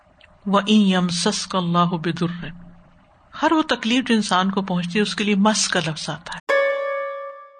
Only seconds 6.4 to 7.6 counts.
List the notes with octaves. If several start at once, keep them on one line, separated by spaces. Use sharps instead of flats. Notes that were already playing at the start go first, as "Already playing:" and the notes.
C#5 D5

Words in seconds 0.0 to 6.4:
وہ یم سس کا اللہ بدر ہر وہ تکلیف جو انسان کو پہنچتی ہے، اس کے لیے مس کا لفظ آتا